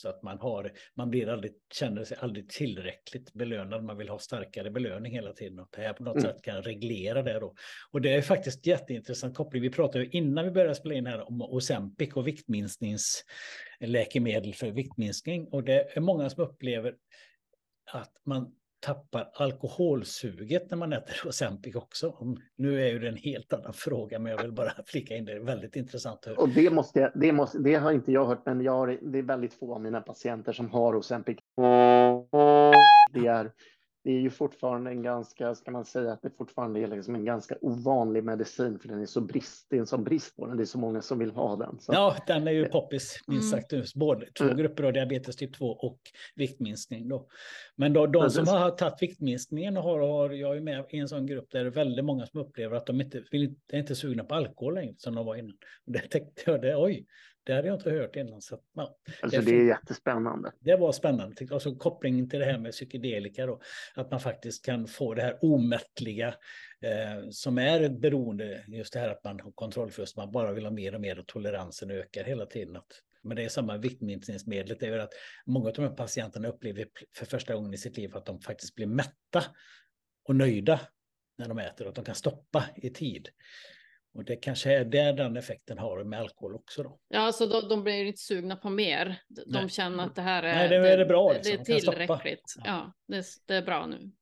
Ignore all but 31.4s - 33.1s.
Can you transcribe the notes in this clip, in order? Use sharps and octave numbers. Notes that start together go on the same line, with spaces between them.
B2
D3
G#5